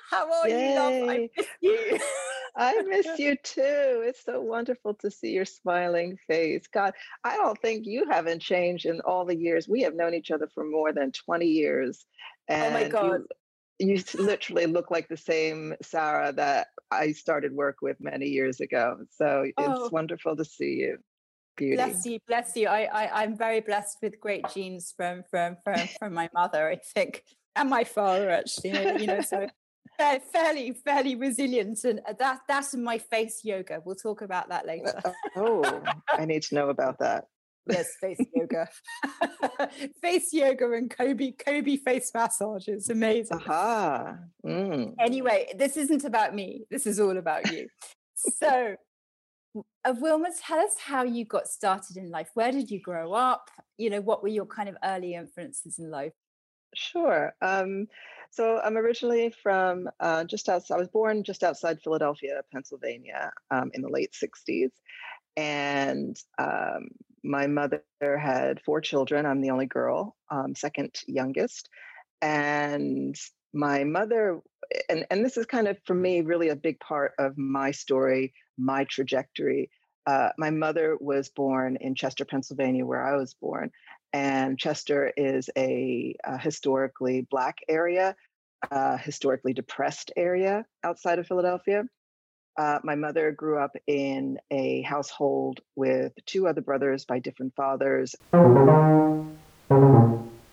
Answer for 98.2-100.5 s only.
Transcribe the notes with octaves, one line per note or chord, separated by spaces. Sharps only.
F3
B2
C#3
D#3
C#3
C#3
A#2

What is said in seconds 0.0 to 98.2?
How are Yay. you, love? I miss you. I miss you too. It's so wonderful to see your smiling face. God, I don't think you haven't changed in all the years. We have known each other for more than 20 years. And oh my God. You, you literally look like the same Sarah that I started work with many years ago. So it's oh. wonderful to see you. Beauty. Bless you, bless you. I, I I'm very blessed with great genes from from from from my mother. I think and my father actually you know so fairly fairly resilient and that that's my face yoga we'll talk about that later uh, oh i need to know about that yes face yoga face yoga and kobe kobe face massage is amazing Aha. Mm. anyway this isn't about me this is all about you so uh, Wilma, tell us how you got started in life. Where did you grow up? You know, what were your kind of early influences in life? Sure. Um, so I'm originally from uh, just outside, I was born just outside Philadelphia, Pennsylvania um, in the late 60s. And um, my mother had four children. I'm the only girl, um, second youngest. And my mother, and, and this is kind of for me really a big part of my story, my trajectory. Uh, my mother was born in Chester, Pennsylvania, where I was born. And Chester is a, a historically Black area, a historically depressed area outside of Philadelphia. Uh, my mother grew up in a household with two other brothers by different fathers,